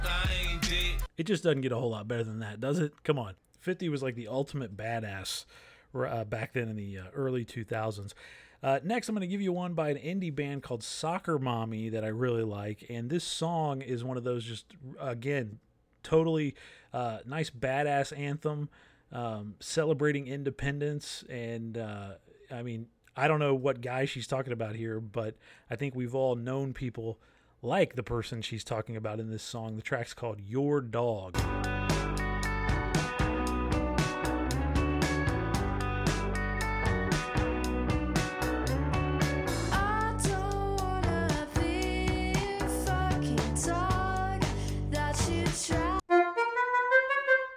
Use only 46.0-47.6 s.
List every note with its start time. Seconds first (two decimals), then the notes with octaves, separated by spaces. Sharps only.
46.10 F4
46.37 A#4
46.56 B4
46.73 B4
46.91 C5
47.09 C#5
47.27 C5